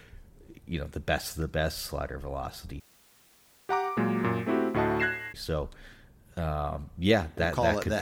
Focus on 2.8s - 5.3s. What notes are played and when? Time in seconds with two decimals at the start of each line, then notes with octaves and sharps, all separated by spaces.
3.69 G4 F#5 A#5 D6
3.97 A#2 F#3 G#3 A#3
4.24 F#2 A#2
4.46 A3 C4 E4 F#4 G4
4.74 D2 A2 F#4 D#5 A5
5.00 F#6 G#6 A#6 C7 E7